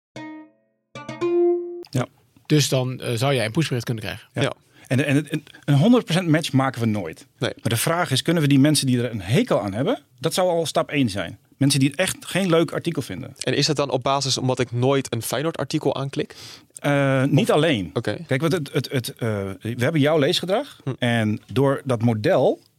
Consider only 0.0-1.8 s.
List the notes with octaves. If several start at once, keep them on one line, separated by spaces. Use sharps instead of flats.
D#4
D4
D#4
F4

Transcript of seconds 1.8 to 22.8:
Ja. Dus dan zou jij een pushbericht kunnen krijgen. Ja. En, en, en een 100% match maken we nooit. Nee. Maar de vraag is, kunnen we die mensen die er een hekel aan hebben, dat zou al stap 1 zijn. Mensen die het echt geen leuk artikel vinden. En is dat dan op basis omdat ik nooit een Feyenoord artikel aanklik? Eh, niet alleen. Oké. Kijk, het, het, het, eh, we hebben jouw leesgedrag. En door dat model